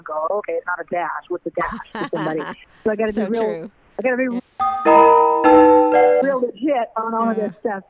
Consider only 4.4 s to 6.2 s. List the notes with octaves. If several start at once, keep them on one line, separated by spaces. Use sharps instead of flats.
G5 D#6
E4 A#4 D#5 G5 A#5 B5
D#4 B4 G5 A5 E6
B4 D5 F#5